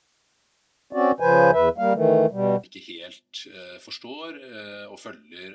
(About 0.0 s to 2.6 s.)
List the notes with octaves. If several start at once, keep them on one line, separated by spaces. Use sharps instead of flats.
C4 C#4 F#4 D5
C#3 F3 B4 C5 G#5
E2 B4 E5
G3 A#3 F5
D#3 E3 A3
B2 G3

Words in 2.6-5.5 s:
ikke helt forstår og følger